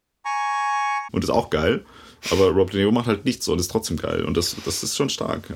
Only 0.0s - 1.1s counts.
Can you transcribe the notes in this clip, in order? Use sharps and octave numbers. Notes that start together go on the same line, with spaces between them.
G#5 A#5 C#6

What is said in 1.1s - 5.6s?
und ist auch geil. Aber Robert De Niro macht halt nichts und ist trotzdem geil. Und das, das ist schon stark.